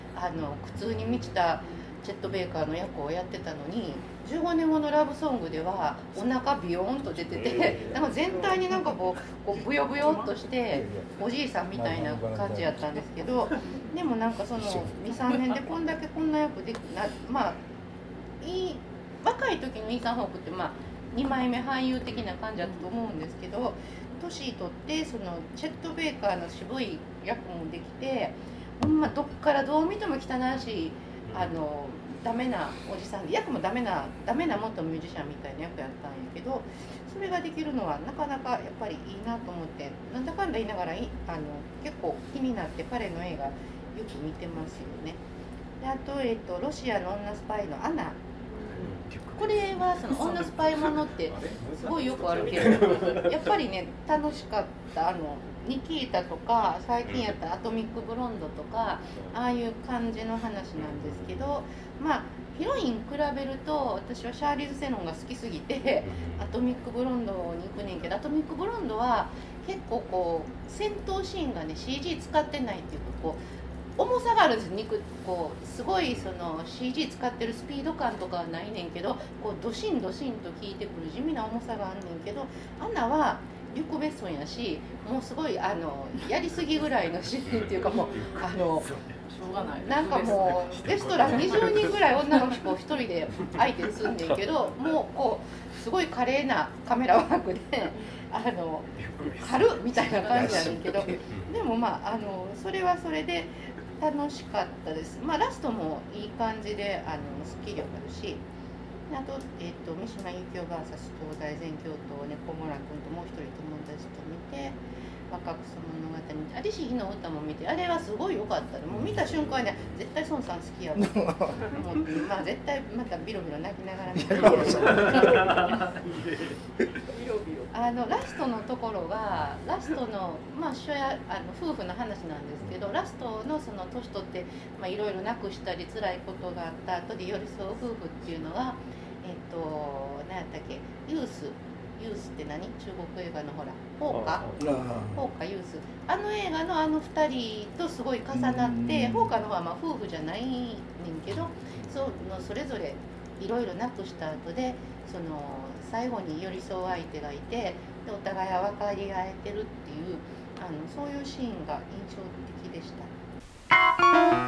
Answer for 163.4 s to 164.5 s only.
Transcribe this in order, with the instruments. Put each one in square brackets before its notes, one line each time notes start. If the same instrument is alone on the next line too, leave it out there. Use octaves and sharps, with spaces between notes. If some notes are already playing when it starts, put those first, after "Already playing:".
[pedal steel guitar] E4 F#4 C6
[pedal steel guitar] F4 [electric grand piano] C#6 F6
[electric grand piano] D#4 E4 F5
B2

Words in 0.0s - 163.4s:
あの苦痛に満ちたチェット・ベイカーの役をやってたのに 15年後のラブソングではお腹ビヨーンと出てて なんか全体になんかこうこうブヨブヨっとして おじいさんみたいな感じやったんですけどでもなんかその 23年でこんだけこんな役でな まあいい若い時のイーサン・ホークってまあ 2枚目俳優的な感じだったと思うんですけど 年取ってそのチェット・ベイカーの渋い役もできてほんまどっからどう見ても汚らしいあのダメなおじさんで役もダメなダメな元ミュージシャンみたいな役やったんやけどそれができるのはなかなかやっぱりいいなと思ってなんだかんだ言いながらあの結構気になって彼の映画よく見てますよね。であと,、えっと、ロシアの女スパイの「アナ」これはその女スパイものってすごいよくあるけどやっぱりね楽しかったあのニキータとか最近やったアトミックブロンドとかああいう感じの話なんですけどまあヒロイン比べると私はシャーリーズ・セロンが好きすぎてアトミックブロンドに行くねんけどアトミックブロンドは 結構こう戦闘シーンがね CG 使ってないっていうかこう重さがあるんです肉。こうすごいその CG 使ってるスピード感とかはないねんけどこうドシンドシンと効いてくる地味な重さがあんねんけど アンナはリュック・ベッソンやしもうすごいあのやりすぎぐらいのシーンっていうかもうあの なんかもうレストラン20人ぐらい女の子1人で相手すんねんけどもうこうすごい華麗なカメラワークで あの軽みたいな感じやねんけどでもまああのそれはそれで楽しかったです。まあラストもいい感じであのスッキリわかるし あと,、えーと、三島由紀夫 VS 東大全教頭猫村君ともう一人友達と見て若草物語見て有志日の歌も見てあれはすごい良かったもう見た瞬間に絶対孫さん好きやわ もうまあ絶対またビロビロ泣きながら見て。あのラストのところがラストのまあ初夜あの夫婦の話なんですけどラストのその年取ってまあいろいろなくしたり辛いことがあった後で寄り添う夫婦っていうのがえっ、と何やったっけ？ユース。ユースって何？中国映画のほら。放火放火ユース。あの映画のあの2人とすごい重なって放火の方はまあ夫婦じゃないねんけど そのそれぞれいろいろなくした後でその最後に寄り添う相手がいてでお互いは分かり合えてるっていうあのそういうシーンが印象的でした。